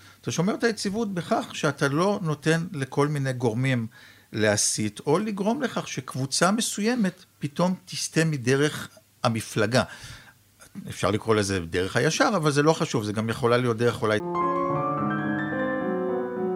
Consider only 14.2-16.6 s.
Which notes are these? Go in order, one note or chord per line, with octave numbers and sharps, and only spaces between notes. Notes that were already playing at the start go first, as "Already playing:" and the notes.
Already playing: F3
C6
C#4
C#6
D3
D6
G#2 E6
G6
G#6
G#2
A6
C4
A6
F#3
B3
F#3